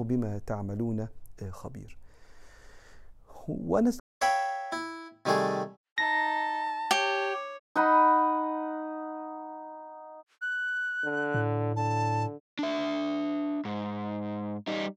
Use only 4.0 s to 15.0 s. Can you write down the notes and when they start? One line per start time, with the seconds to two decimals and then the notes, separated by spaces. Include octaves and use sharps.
4.21 C#5 E5 F5 G5 B5
4.72 E4
5.26 C3 D#3 G3 A3 G#4
5.98 D#4 A5 A#6
6.91 G4 C#5
7.76 D#4 D#5 F#5 B5
10.42 F#6
11.05 D3
11.34 A2
11.76 D3 A5
12.59 D4 E5
13.65 G#2
14.67 G3 D#4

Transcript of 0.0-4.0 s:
بما تعملون خبير. وأنا